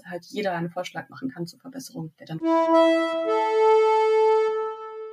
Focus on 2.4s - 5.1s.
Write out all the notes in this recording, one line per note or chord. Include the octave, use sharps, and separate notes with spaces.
E4
E5
A4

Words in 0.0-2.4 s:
halt jeder einen Vorschlag machen kann zur Verbesserung, der dann